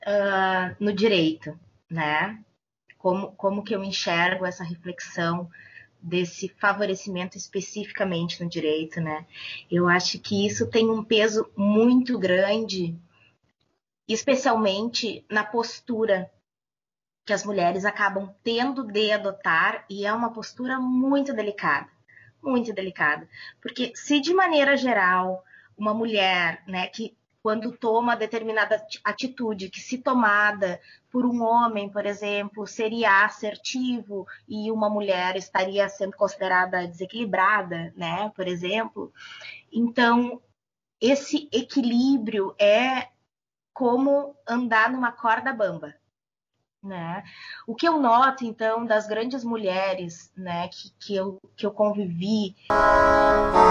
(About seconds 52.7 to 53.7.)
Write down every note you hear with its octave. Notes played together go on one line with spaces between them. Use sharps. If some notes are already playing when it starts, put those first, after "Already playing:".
Already playing: G#3 C#4 E4
F#3 A3 D#4